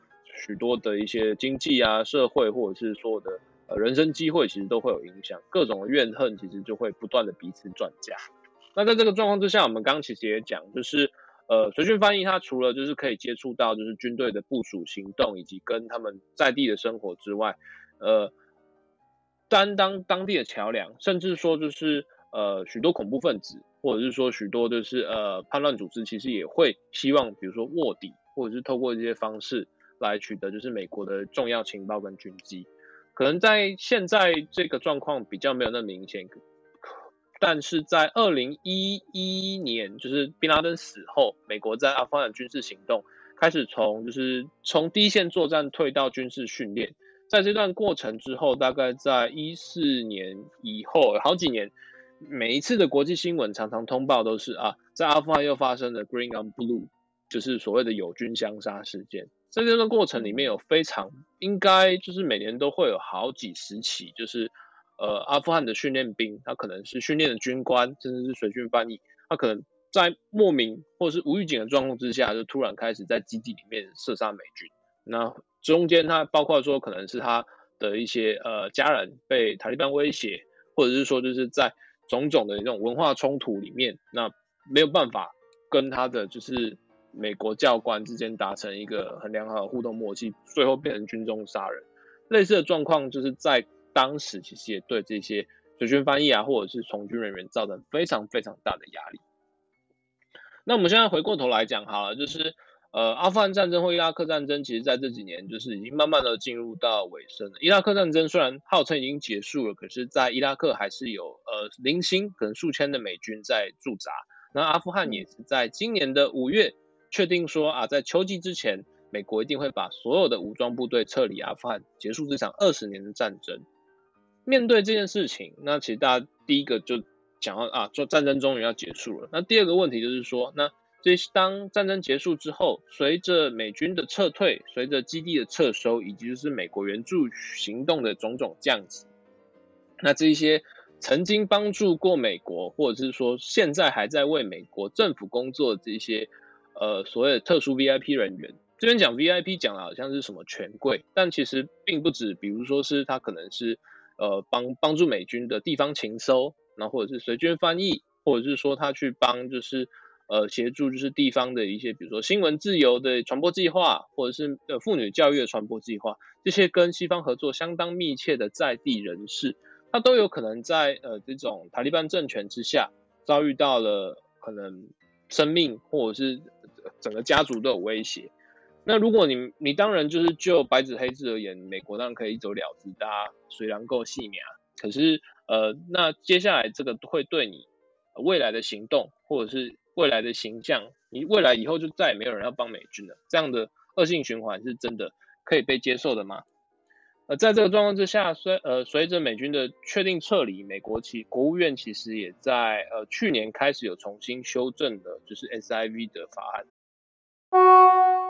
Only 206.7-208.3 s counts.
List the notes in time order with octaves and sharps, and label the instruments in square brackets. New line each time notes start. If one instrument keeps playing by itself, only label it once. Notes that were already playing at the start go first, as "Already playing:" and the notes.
[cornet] F#4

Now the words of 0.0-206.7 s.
许多的一些经济啊、社会或者是说的呃人生机会，其实都会有影响。各种的怨恨其实就会不断的彼此转嫁。那在这个状况之下，我们刚刚其实也讲，就是呃随军翻译他除了就是可以接触到就是军队的部署行动以及跟他们在地的生活之外，呃。担当当地的桥梁，甚至说就是呃许多恐怖分子，或者是说许多就是呃叛乱组织，其实也会希望，比如说卧底，或者是透过这些方式来取得就是美国的重要情报跟军机。可能在现在这个状况比较没有那么明显，但是在二零一一年，就是宾拉登死后，美国在阿富汗军事行动开始从就是从第一线作战退到军事训练。在这段过程之后，大概在一四年以后好几年，每一次的国际新闻常常通报都是啊，在阿富汗又发生了 Green on Blue，就是所谓的友军相杀事件。在这段过程里面有非常应该就是每年都会有好几十起，就是呃阿富汗的训练兵，他可能是训练的军官，甚至是随军翻译，他可能在莫名或者是无预警的状况之下，就突然开始在基地里面射杀美军。那中间，他包括说，可能是他的一些呃家人被塔利班威胁，或者是说，就是在种种的那种文化冲突里面，那没有办法跟他的就是美国教官之间达成一个很良好的互动默契，最后变成军中杀人。类似的状况，就是在当时其实也对这些随军翻译啊，或者是从军人员造成非常非常大的压力。那我们现在回过头来讲好了，就是。呃，阿富汗战争或伊拉克战争，其实在这几年就是已经慢慢的进入到尾声了。伊拉克战争虽然号称已经结束了，可是，在伊拉克还是有呃零星可能数千的美军在驻扎。那阿富汗也是在今年的五月确定说啊，在秋季之前，美国一定会把所有的武装部队撤离阿富汗，结束这场二十年的战争。面对这件事情，那其实大家第一个就讲到啊，说战争终于要结束了。那第二个问题就是说，那这是当战争结束之后，随着美军的撤退，随着基地的撤收，以及就是美国援助行动的种种降级，那这些曾经帮助过美国，或者是说现在还在为美国政府工作的这些 呃所谓的特殊 VIP 人员，这边讲 VIP 讲的好像是什么权贵，但其实并不止，比如说是他可能是 呃帮帮助美军的地方情搜，那或者是随军翻译，或者是说他去帮就是。呃，协助就是地方的一些，比如说新闻自由的传播计划，或者是呃妇女教育的传播计划，这些跟西方合作相当密切的在地人士，他都有可能在呃这种塔利班政权之下遭遇到了可能生命或者是整个家族都有威胁。那如果你你当然就是就白纸黑字而言，美国当然可以一走了之，大家虽然够细密啊，可是呃，那接下来这个会对你未来的行动或者是。未来的形象，你未来以后就再也没有人要帮美军了，这样的恶性循环是真的可以被接受的吗？呃，在这个状况之下，随呃随着美军的确定撤离，美国其国务院其实也在呃去年开始有重新修正的，就是 SIV 的法案。